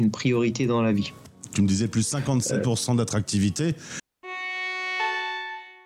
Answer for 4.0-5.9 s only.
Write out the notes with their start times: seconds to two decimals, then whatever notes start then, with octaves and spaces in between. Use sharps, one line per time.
4.24 F#4
5.00 A5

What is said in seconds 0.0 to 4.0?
une priorité dans la vie. Tu me disais plus 57% d'attractivité.